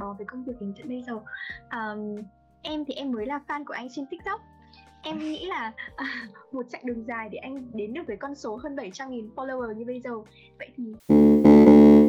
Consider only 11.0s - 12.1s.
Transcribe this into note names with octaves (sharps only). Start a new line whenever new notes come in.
D2
D2
D2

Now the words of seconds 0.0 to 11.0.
bó với công việc đến tận bây giờ. Um, em thì em mới là fan của anh trên tiktok em nghĩ là à, một chặng đường dài để anh đến được với con số hơn 700.000 follower như bây giờ. Vậy thì